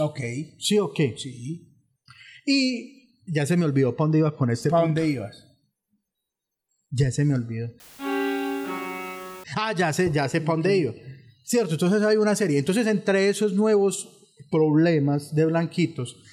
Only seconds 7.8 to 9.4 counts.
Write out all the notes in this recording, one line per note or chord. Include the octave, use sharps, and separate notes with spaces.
C#4 G4
F#3